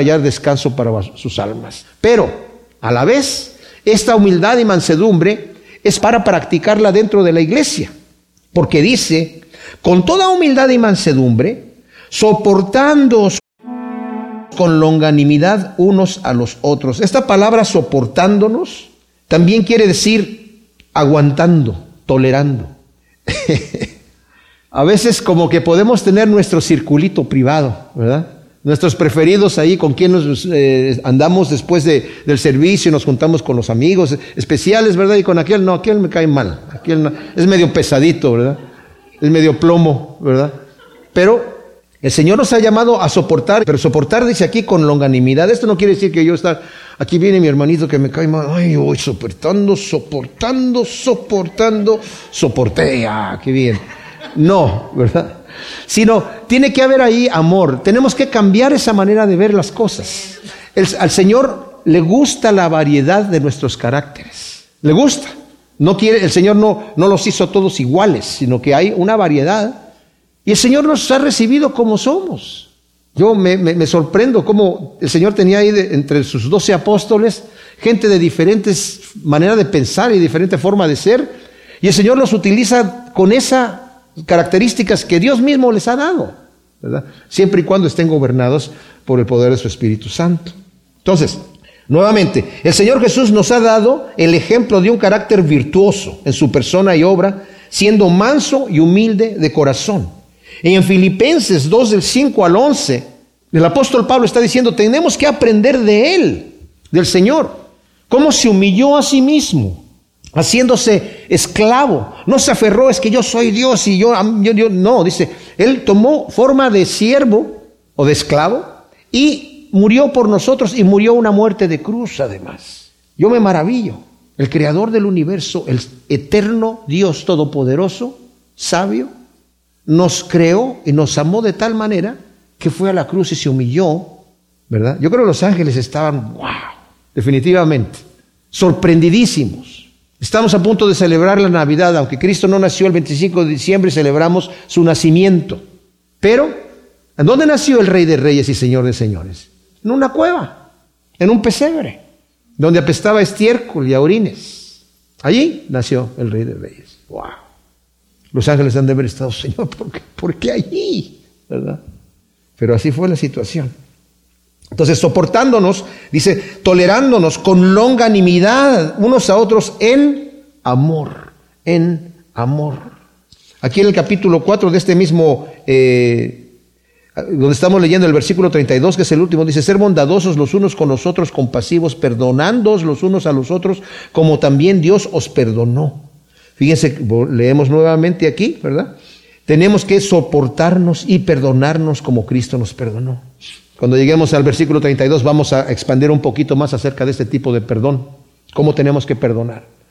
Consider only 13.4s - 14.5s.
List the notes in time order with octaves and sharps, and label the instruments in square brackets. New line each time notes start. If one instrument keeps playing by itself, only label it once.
[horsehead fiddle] A3 [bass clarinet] B3